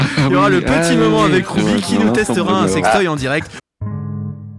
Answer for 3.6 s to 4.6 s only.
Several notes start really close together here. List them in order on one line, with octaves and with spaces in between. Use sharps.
G#2 G#3 D3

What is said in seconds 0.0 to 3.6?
Ah, Il y aura oui, le petit ah, moment oui, avec Ruby qui nous testera un sextoy en direct.